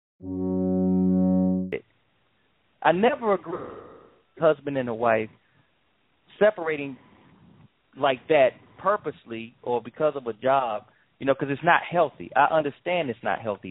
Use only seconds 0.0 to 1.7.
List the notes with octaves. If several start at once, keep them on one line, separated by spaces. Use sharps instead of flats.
F#2 F#3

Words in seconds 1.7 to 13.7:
it. I never agree husband and a wife separating like that purposely or because of a job, you know, because it's not healthy. I understand it's not healthy.